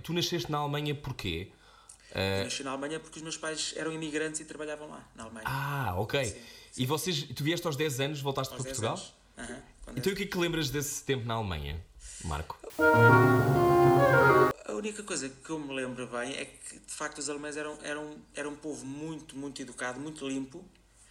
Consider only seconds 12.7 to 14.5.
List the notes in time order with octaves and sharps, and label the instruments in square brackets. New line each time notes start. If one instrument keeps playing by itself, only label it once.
[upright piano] D#4 [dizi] A#4
[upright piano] A#2 [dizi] A#4
[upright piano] C3 [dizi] F#4
[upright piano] C3
C#2
[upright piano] C#2 [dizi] F4
[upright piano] C4
C3
[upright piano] C#3 [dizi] C#5
[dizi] C5
[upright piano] F2 [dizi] A#4
[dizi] G#4
[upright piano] D#4 [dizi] F#4